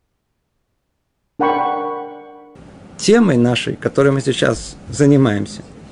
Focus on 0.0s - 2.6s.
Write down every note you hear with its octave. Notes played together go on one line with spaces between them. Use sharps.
D4 A#4 F#5 G5 B5 C#6